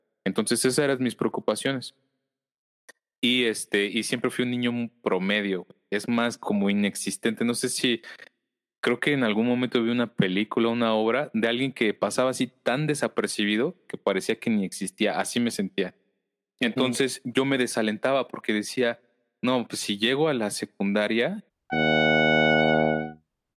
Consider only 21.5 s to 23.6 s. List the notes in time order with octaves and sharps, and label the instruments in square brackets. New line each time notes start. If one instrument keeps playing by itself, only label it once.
[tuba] D#2 [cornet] F#5